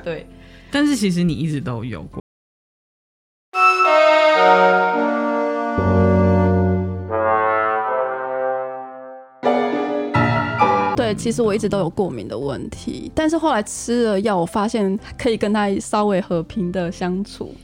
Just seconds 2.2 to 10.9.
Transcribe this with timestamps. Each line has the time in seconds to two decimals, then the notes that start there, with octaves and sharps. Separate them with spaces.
3.55 F#4 E6
3.85 D#4 E5
4.36 F#3 A#4 F#5
4.94 A#3 D4
5.78 F#2
7.09 A2
7.86 C3
9.43 B3 G#4 A#4 D5 F5 F#5
9.72 D4 G#4
10.14 A#1 A#5 E6 B6
10.32 E5 F6
10.58 G2 B4 G#5 D6 D7